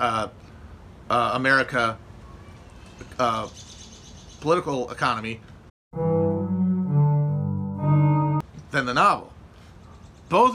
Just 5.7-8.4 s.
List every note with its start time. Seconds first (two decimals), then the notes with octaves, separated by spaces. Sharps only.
5.94 G2 E3
6.36 F#3
6.88 D3
7.26 G2
7.77 D3 D#4